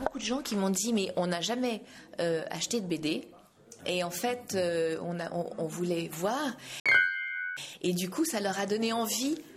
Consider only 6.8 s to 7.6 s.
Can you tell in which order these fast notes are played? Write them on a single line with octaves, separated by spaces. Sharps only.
C#7 C7 G6 F#6